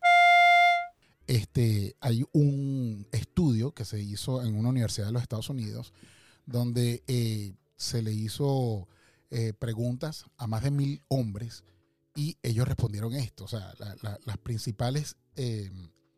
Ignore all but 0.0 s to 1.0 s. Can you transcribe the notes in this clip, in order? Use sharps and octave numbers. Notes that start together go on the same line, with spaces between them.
F5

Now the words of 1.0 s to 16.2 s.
este, hay un estudio que se hizo en una universidad de los Estados Unidos donde eh, se le hizo eh, preguntas a más de mil hombres y ellos respondieron esto. O sea, la- la- las principales eh,